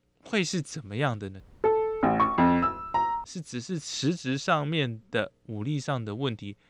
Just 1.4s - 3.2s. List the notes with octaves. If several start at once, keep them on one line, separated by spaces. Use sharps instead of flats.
A4
A1
C#6
F2
E6
A#5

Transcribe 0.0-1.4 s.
会是怎么样的呢？